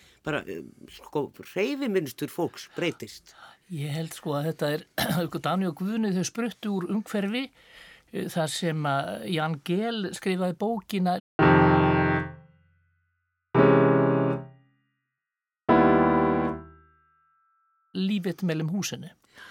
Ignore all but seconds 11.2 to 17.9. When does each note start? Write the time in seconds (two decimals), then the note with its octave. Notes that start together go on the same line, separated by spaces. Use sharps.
11.39 F2 C3 D#3
13.55 C3 E3 G#3 C#4
15.69 D#2 D#3 G3 B3 E4